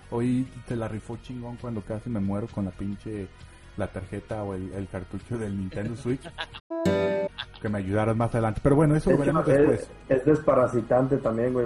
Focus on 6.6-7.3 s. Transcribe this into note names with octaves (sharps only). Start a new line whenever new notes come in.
E4
G3 B3 D4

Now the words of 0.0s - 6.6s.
Hoy te la rifó chingón cuando casi me muero con la pinche la tarjeta o el, el cartucho del Nintendo Switch.